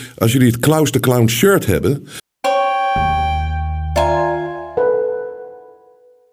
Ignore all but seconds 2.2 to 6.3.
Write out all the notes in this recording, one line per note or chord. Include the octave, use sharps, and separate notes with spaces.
C#5 G5
D#2
F4 D5 E5 G#5 A#5
A4 B4 F#5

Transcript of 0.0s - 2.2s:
als jullie het Klaus de Clown shirt hebben.